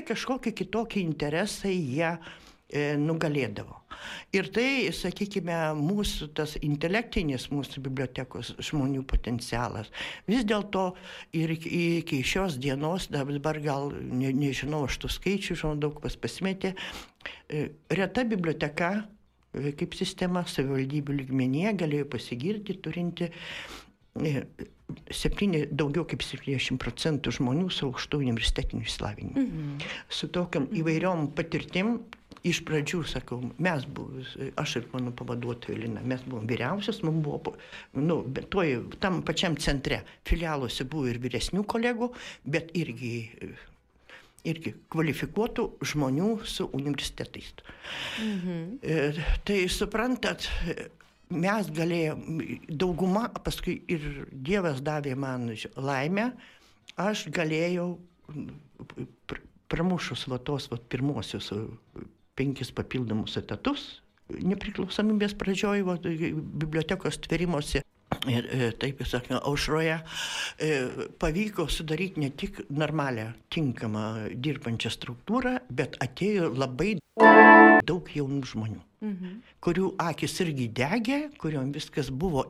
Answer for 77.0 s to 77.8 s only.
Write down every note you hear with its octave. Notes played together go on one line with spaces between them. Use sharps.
D3 F3 A3 E4 F#5 B5 A6